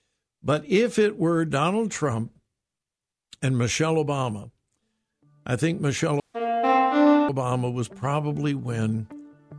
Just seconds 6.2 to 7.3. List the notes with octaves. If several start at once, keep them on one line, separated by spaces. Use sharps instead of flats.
A#3
C4
D4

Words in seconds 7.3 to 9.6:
Obama was probably win